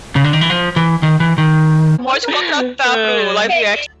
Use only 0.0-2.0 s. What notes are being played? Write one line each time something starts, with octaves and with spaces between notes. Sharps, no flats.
C#3
D3
D#3
E3
F3
E3
D#3
E3
D#3